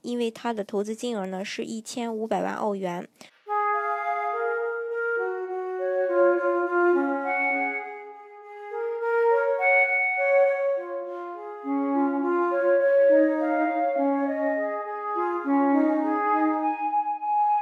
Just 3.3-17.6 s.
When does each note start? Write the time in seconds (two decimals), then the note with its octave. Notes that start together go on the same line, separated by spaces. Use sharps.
3.44 G#4
3.73 F5
4.02 G#4
4.32 A#4
4.61 A#4
4.90 A#4
5.20 F#4
5.49 F#4
5.78 C#5
6.07 F4
6.37 F4
6.66 F4
6.95 C#4
7.24 F#5
7.53 G#4
7.83 G#4
8.12 G#4
8.41 G#4
8.70 A#4
9.00 A#4
9.29 C#5
9.58 F#5
9.88 F#5
10.17 C#5
10.46 C#5
10.75 F4
11.05 F4
11.34 G#4
11.63 C#4
11.92 F4
12.22 F4
12.51 C#5
12.80 C#5
13.09 D#4
13.39 F5
13.68 C#5
13.97 C#4
14.27 D#5
14.55 G#4
14.85 G#4
15.14 F4
15.44 C#4
15.73 D#4
16.02 G#4
16.31 D#4
16.61 G#5
16.90 G#5
17.19 G#5